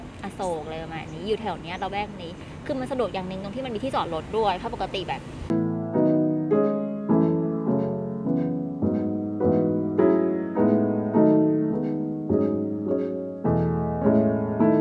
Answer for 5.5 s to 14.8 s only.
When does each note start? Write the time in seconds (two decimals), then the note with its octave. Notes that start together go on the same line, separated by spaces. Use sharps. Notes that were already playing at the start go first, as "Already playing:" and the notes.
Already playing: A2 E3 B3 E4
5.93 D#3 F#3 B3 D#4
6.51 G#3 C#4 G#4
7.09 F#2 E3 A3 E4
7.66 F#2 C#3 F#3 A3 C#4
8.24 F#2 C#3 E3 B3
8.82 G#2 F#3 B3
9.40 G#2 E3 B3 F#4 B4
9.98 F#3 C#4 E4 G#4
10.55 A2 G#3 B3 D#4
11.14 D#3 F#3 A3 D#4
11.70 D#3 G#3 B3
12.29 G#2 F#3 C#4 G#4 D#5
12.86 F#3 C#4 G#4 C#5
13.44 E2 B2 A3
14.01 A2 G#3 C#4
14.59 D#3 A3 E4